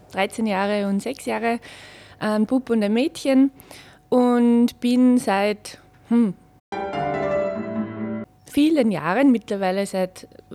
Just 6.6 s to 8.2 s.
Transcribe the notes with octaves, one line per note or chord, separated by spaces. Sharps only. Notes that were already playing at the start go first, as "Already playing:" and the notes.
G3 G5
D3 F5
G3 E5
D5
G3 E5
A2
A2
G3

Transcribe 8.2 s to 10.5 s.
vielen Jahren, mittlerweile seit